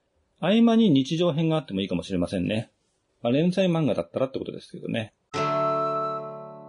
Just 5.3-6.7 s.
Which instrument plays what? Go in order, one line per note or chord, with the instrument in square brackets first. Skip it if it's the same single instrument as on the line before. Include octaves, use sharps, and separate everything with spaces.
[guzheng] D3 F#3 A3 [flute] E6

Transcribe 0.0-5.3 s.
合間に日常編があってもいいかもしれませんね。まあ、連載漫画だったらってことですけどね。